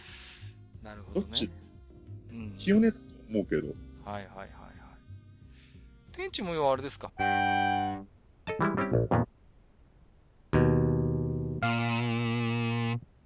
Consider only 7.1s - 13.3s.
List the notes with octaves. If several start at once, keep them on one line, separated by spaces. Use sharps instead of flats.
G2 F#5 G5
A4 D#5 A5
E3 G3 G#3 E4
G3 C4 C#4 E4 G4
A#1
F2 A#2 D#3 A#3 B3
D#2 B2
A#2 F5